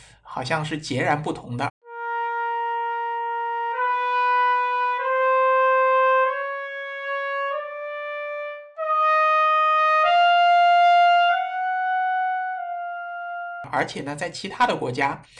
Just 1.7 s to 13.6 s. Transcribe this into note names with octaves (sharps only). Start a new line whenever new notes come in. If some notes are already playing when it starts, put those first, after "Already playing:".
A#4
B4
C5
C#5
D5
D#5
F5
F#5
F5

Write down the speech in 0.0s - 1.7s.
好像是截然不同的。